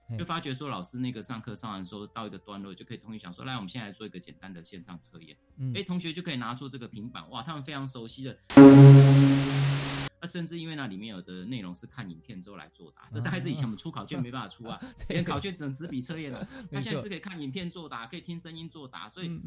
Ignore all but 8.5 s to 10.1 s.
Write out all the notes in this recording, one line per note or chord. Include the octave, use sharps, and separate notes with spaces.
C#3